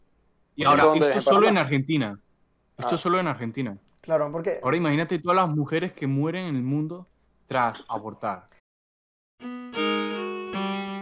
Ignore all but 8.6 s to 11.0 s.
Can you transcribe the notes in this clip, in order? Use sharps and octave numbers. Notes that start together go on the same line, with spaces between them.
B3
G#3 D#4 A#4
F#4
G3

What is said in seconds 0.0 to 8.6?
Y ¿Eso ahora, dónde? esto ¿En solo en? Argentina. Esto Ah. solo en Argentina. claro, porque, Ahora imagínate todas las mujeres que mueren en el mundo tras abortar.